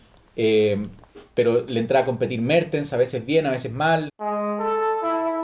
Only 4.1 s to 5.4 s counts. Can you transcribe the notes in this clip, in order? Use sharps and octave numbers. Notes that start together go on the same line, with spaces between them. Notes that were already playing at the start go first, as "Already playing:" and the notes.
G#3
A4
E4